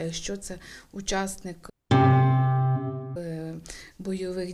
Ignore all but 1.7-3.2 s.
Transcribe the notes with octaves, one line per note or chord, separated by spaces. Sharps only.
C3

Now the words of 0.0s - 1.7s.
якщо це учасник